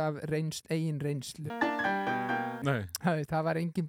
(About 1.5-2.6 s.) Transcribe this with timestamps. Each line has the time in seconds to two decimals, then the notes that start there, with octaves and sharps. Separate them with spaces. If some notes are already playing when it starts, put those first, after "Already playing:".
Already playing: A#3
1.61 D4 A5 A6
1.79 G#6
1.84 G3 G5 G6
2.07 B2 G5 G6
2.29 A#3 G5 G6